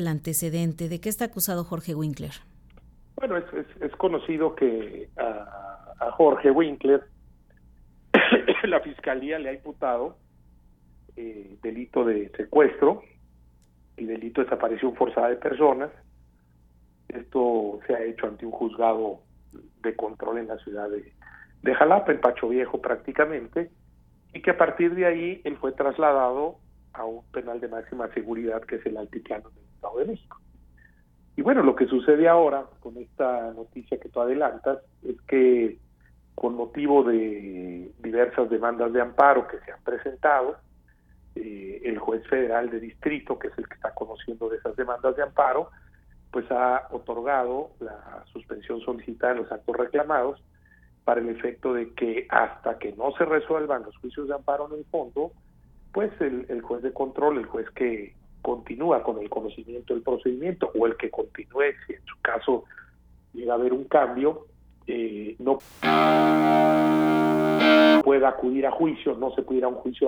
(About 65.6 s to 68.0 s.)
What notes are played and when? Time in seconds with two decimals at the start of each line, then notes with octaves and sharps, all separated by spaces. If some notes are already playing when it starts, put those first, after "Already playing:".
65.84 D#2
67.60 A#3 D#4